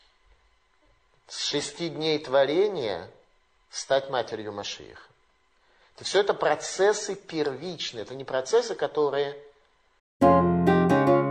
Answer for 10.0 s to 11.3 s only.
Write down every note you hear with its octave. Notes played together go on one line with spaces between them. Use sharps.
F2 C3 F3 G#3 C#4 F4
D#4 G4
C#3 G#3 C#4 D#4 G4
C#4 F4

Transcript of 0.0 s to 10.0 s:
с шести дней творения стать матерью Машииха. Это все это процессы первичные, это не процессы, которые